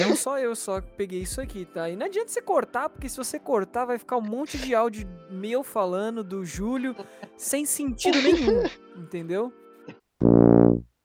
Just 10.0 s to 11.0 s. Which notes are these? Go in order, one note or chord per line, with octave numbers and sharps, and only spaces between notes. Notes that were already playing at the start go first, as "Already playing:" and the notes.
A#1